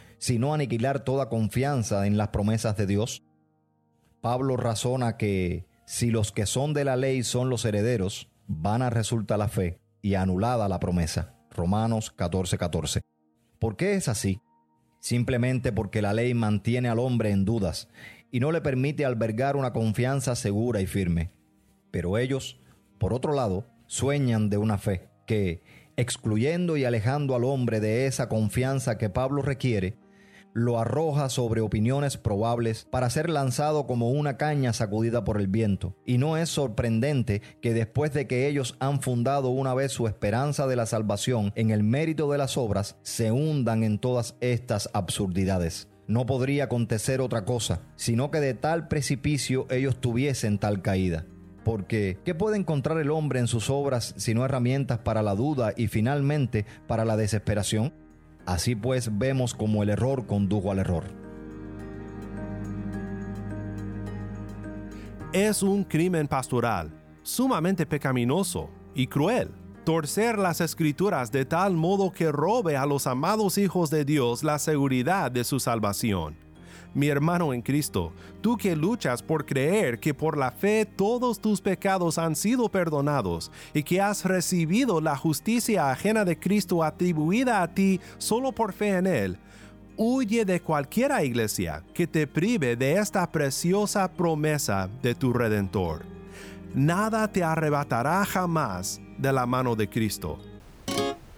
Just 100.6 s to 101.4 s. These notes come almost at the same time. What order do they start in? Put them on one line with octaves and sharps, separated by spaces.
C#4 F#4 F4 G#4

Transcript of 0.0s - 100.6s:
sino aniquilar toda confianza en las promesas de Dios? Pablo razona que si los que son de la ley son los herederos, vana resulta la fe y anulada la promesa. Romanos 14:14. 14. ¿Por qué es así? Simplemente porque la ley mantiene al hombre en dudas y no le permite albergar una confianza segura y firme. Pero ellos, por otro lado, sueñan de una fe que, excluyendo y alejando al hombre de esa confianza que Pablo requiere, lo arroja sobre opiniones probables para ser lanzado como una caña sacudida por el viento. Y no es sorprendente que después de que ellos han fundado una vez su esperanza de la salvación en el mérito de las obras, se hundan en todas estas absurdidades. No podría acontecer otra cosa, sino que de tal precipicio ellos tuviesen tal caída. Porque, ¿qué puede encontrar el hombre en sus obras sino herramientas para la duda y finalmente para la desesperación? Así pues vemos cómo el error condujo al error. Es un crimen pastoral, sumamente pecaminoso y cruel, torcer las escrituras de tal modo que robe a los amados hijos de Dios la seguridad de su salvación mi hermano en Cristo, tú que luchas por creer que por la fe todos tus pecados han sido perdonados y que has recibido la justicia ajena de Cristo atribuida a ti solo por fe en Él, huye de cualquiera iglesia que te prive de esta preciosa promesa de tu Redentor. Nada te arrebatará jamás de la mano de Cristo.